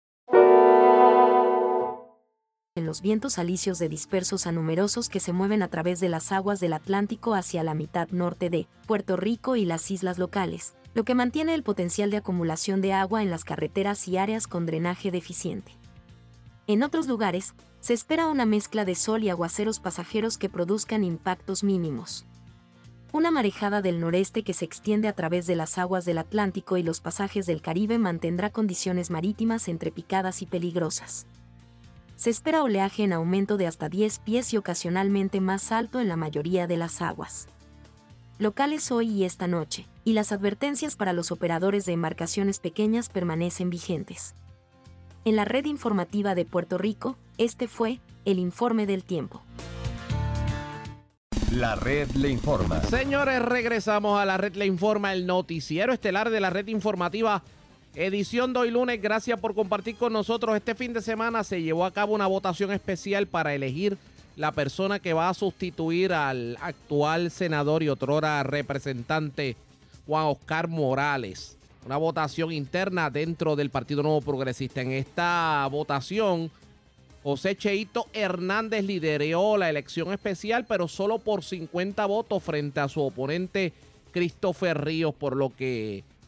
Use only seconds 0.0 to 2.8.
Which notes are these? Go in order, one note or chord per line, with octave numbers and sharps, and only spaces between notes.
A3 B3 F#4 A#4 D5